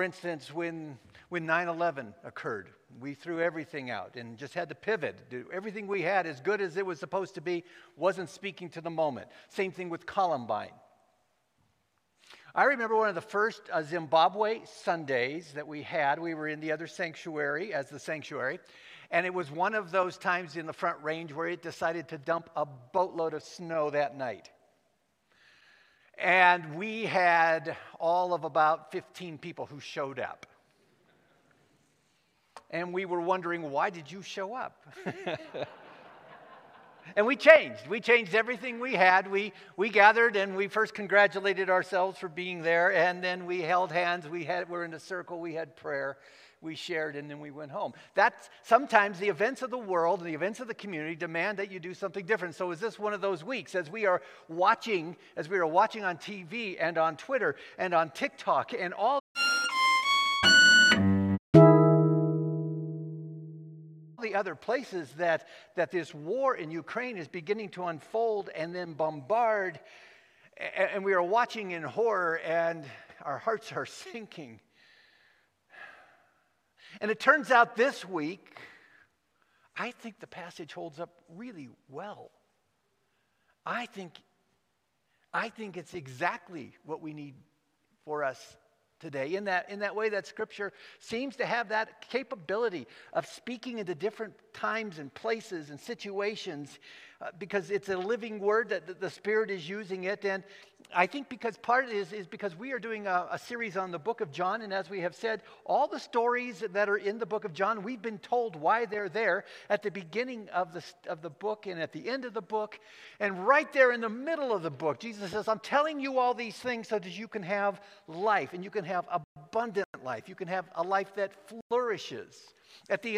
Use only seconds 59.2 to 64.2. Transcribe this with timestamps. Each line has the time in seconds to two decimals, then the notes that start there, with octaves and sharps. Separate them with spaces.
59.37 F6
59.71 C6
60.05 C#6
60.43 F#6
60.95 G2
61.54 D#3 E4 G#4 E5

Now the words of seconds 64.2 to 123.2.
the other places that, that this war in Ukraine is beginning to unfold and then bombard, and we are watching in horror, and our hearts are sinking. And it turns out this week, I think the passage holds up really well. I think, I think it's exactly what we need for us today in that, in that way that scripture seems to have that capability of speaking into different times and places and situations uh, because it's a living word that the Spirit is using it. And I think because part of it is, is because we are doing a, a series on the book of John. And as we have said, all the stories that are in the book of John, we've been told why they're there at the beginning of the, of the book and at the end of the book. And right there in the middle of the book, Jesus says, I'm telling you all these things so that you can have life and you can have abundant life. You can have a life that flourishes. At the